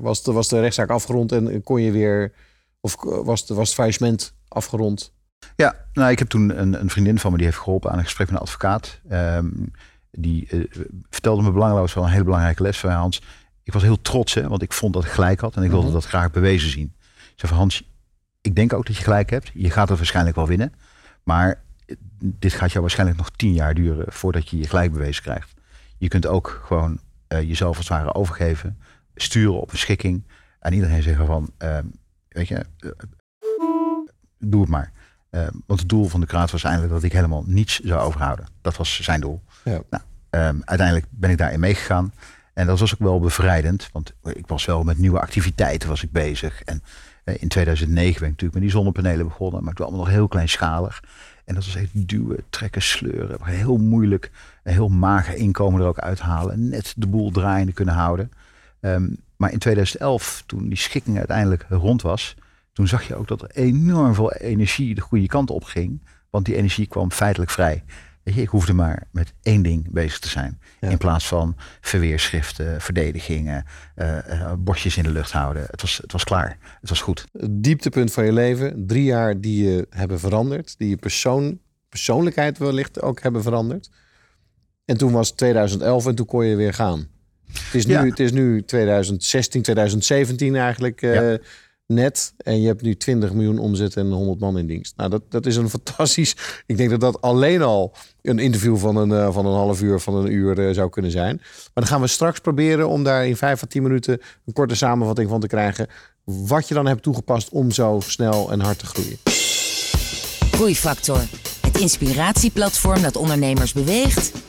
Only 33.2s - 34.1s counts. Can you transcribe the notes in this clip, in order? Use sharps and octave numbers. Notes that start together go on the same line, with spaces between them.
A4
D#4 E4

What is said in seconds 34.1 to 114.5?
doe het maar. Eh, want het doel van de kraat was eigenlijk dat ik helemaal niets zou overhouden. Dat was zijn doel. Ja. Nou, ehm, uiteindelijk ben ik daarin meegegaan. En dat was ook wel bevrijdend. Want ik was wel met nieuwe activiteiten was ik bezig. En eh, in 2009 ben ik natuurlijk met die zonnepanelen begonnen. Maar toen allemaal nog heel kleinschalig. En dat was echt duwen, trekken, sleuren. Heel moeilijk. Heel mager inkomen er ook uithalen. Net de boel draaiende kunnen houden. Ehm, maar in 2011, toen die schikking uiteindelijk rond was, toen zag je ook dat er enorm veel energie de goede kant op ging. Want die energie kwam feitelijk vrij. Je, ik hoefde maar met één ding bezig te zijn. Ja. In plaats van verweerschriften, verdedigingen, eh, bordjes in de lucht houden. Het was, het was klaar. Het was goed. Het dieptepunt van je leven. Drie jaar die je hebben veranderd. Die je persoon, persoonlijkheid wellicht ook hebben veranderd. En toen was het 2011 en toen kon je weer gaan. Het is nu, Ja. het is nu 2016, 2017 eigenlijk eh. Net. En je hebt nu 20 miljoen omzet en 100 man in dienst. Nou, dat, dat is een fantastisch... Ik denk dat dat alleen al een interview van een, eh, van een half uur, van een uur eh, zou kunnen zijn. Maar dan gaan we straks proberen om daar in 5 à 10 minuten een korte samenvatting van te krijgen. Wat je dan hebt toegepast om zo snel en hard te groeien. Groeifactor. Het inspiratieplatform dat ondernemers beweegt,